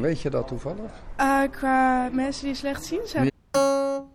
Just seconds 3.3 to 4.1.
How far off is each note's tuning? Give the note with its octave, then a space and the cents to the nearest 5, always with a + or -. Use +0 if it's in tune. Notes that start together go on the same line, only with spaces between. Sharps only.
C#4 -15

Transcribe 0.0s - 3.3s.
Weet je dat toevallig? Eh, qua mensen die slecht zien, zijn Ja.